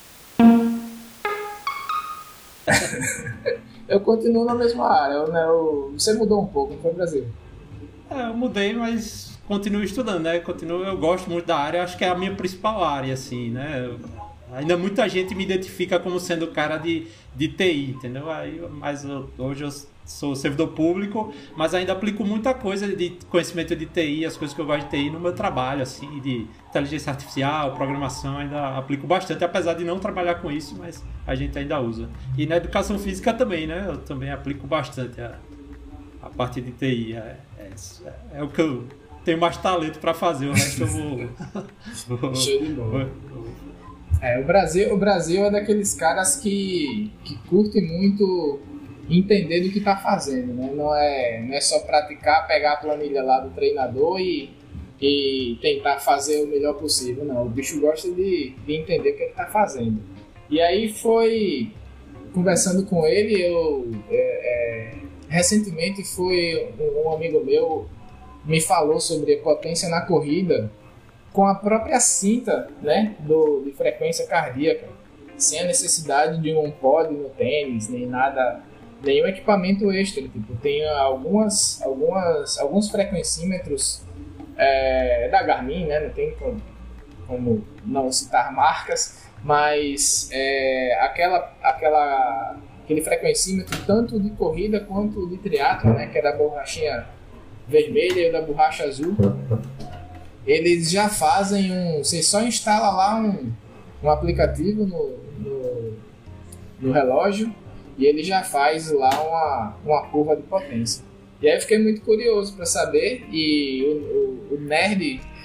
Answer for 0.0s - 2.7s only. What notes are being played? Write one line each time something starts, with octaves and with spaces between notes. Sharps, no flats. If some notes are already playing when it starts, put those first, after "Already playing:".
A#3
G#4
C#6
D#6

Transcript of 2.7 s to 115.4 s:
eu continuo na mesma área. Eu, né, eu, você mudou um pouco, não foi Brasil? É, eu mudei, mas continuo estudando, né? Continuo, eu gosto muito da área, acho que é a minha principal área, assim, né? Ainda muita gente me identifica como sendo cara de, de TI, entendeu? Aí, mas eu, hoje eu sou servidor público, mas ainda aplico muita coisa de conhecimento de TI, as coisas que eu gosto de TI no meu trabalho, assim, de inteligência artificial, programação, ainda aplico bastante, apesar de não trabalhar com isso, mas a gente ainda usa. E na educação física também, né? Eu também aplico bastante a, a parte de TI. É, é, é o que eu tenho mais talento para fazer, o resto eu vou. É, o Brasil, o Brasil é daqueles caras que, que curte muito entender do que está fazendo, né? Não é, não é só praticar, pegar a planilha lá do treinador e, e tentar fazer o melhor possível, não. O bicho gosta de, de entender o que ele está fazendo. E aí foi conversando com ele, eu é, é, recentemente foi um, um amigo meu me falou sobre potência na corrida com a própria cinta, né, do, de frequência cardíaca, sem a necessidade de um pod no tênis nem nada nenhum equipamento extra. Tipo, tem algumas, algumas, alguns frequencímetros é, da Garmin, né? Não tem como, como não citar marcas, mas é, aquela, aquela, aquele frequencímetro tanto de corrida quanto de triatlo, né? Que é da borrachinha vermelha e da borracha azul. Eles já fazem um. Você só instala lá um, um aplicativo no, no, no relógio e ele já faz lá uma, uma curva de potência. E aí eu fiquei muito curioso para saber, e o, o, o nerd,